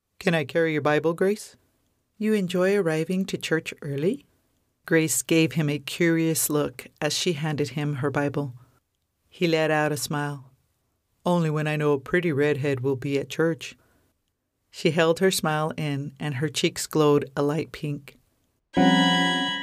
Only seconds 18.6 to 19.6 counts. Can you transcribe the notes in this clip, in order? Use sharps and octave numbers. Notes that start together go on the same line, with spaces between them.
F3 G3 C4 C#4 F#5 A#5 B5 G#6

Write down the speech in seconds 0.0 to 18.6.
Can I carry your Bible, Grace? You enjoy arriving to church early? Grace gave him a curious look as she handed him her Bible. He let out a smile. Only when I know a pretty redhead will be at church. She held her smile in, and her cheeks glowed a light pink.